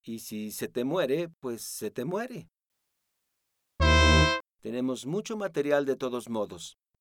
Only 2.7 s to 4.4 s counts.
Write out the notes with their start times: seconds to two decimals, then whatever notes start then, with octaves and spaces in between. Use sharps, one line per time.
3.80 D#2 E4 C5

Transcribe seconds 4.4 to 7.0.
Tenemos mucho material de todos modos.